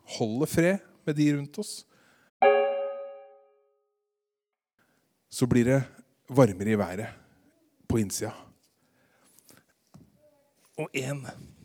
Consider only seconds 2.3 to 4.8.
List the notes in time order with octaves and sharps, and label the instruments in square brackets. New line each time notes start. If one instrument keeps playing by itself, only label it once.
[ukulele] G#4 C#5 G5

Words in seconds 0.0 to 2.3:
holder fred med de rundt oss,